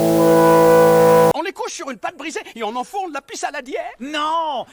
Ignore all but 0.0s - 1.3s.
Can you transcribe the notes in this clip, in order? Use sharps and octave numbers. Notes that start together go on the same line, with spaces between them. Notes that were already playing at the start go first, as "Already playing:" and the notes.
Already playing: A2 E3
B4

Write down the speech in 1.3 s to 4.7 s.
On les couche sur une pâte brisée et on en fourne la pisse à la dière. Non.